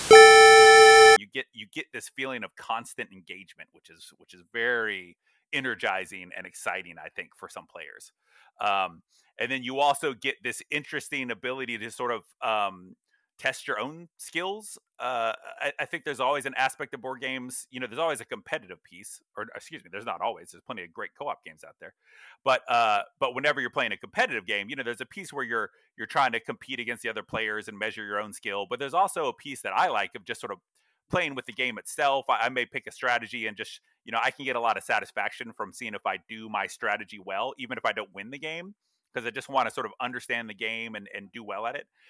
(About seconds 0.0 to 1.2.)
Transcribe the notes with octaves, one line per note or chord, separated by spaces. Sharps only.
A4 G5 A6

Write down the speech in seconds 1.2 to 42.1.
You get you get this feeling of constant engagement, which is which is very energizing and exciting, I think, for some players. Um, and then you also get this interesting ability to sort of um, test your own skills. Uh, I, I, think there's always an aspect of board games. You know, there's always a competitive piece, or excuse me, there's not always. There's plenty of great co-op games out there, but uh, but whenever you're playing a competitive game, you know, there's a piece where you're you're trying to compete against the other players and measure your own skill. But there's also a piece that I like of just sort of playing with the game itself. I, I may pick a strategy and just you know I can get a lot of satisfaction from seeing if I do my strategy well, even if I don't win the game because I just want to sort of understand the game and, and do well at it.